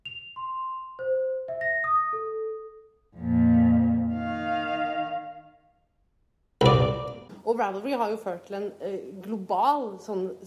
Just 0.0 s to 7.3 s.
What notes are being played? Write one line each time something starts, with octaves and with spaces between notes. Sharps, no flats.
F7
C6
C5
E5
A#6
D#6
A4
F2 A#2
D#3 F5
C2 D5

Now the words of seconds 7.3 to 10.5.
Og Ravelry har jo ført til en eh, global sånn